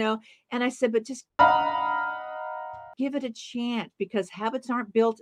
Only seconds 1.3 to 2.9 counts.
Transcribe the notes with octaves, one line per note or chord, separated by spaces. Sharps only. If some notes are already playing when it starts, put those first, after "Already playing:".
D#5 F5 F#5 A#5 B5 F6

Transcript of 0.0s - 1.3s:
know and i said but just